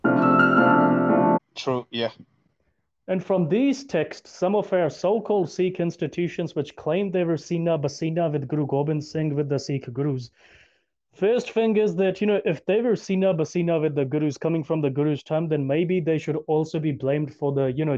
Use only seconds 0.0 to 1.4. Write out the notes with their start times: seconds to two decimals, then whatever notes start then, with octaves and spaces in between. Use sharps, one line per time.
0.04 C3 F3 A3 D4 F6
0.22 E6
0.39 F6
0.57 C3 F3 A3 D4 F6
1.09 C3 F3 A3 D4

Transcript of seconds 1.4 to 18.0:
true, yeah. And from these texts, some of our so-called Sikh institutions which claim they were Sina Basina with Guru Gobind Singh with the Sikh Gurus. First thing is that, you know, if they were Sina Basina with the Gurus coming from the Guru's time, then maybe they should also be blamed for the, you know,